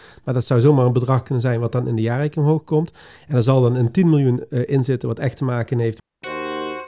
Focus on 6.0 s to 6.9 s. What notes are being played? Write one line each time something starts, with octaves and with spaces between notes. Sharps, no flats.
D#2 F#4 C5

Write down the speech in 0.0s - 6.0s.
maar dat zou zomaar een bedrag kunnen zijn wat dan in de jaarrekening omhoog komt. En er zal dan een 10 miljoen uh, in zitten wat echt te maken heeft